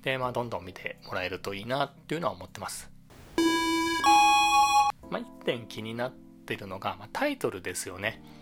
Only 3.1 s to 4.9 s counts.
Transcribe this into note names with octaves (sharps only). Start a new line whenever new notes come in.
E4
G#5 C#6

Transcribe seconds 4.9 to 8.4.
まあ1点気になってるのが、まあ、タイトルですよね。